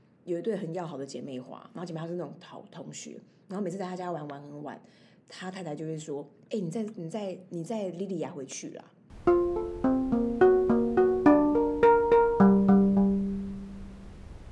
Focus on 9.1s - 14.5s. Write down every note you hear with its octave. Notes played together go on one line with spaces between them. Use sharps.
F4
A4
C4
A#3
F#4
A#3
F#4
D4
A#4
A#4
A#4
G3
G3
G3